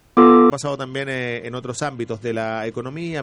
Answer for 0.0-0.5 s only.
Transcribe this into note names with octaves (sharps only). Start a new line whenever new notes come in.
B3 F4 A4 D6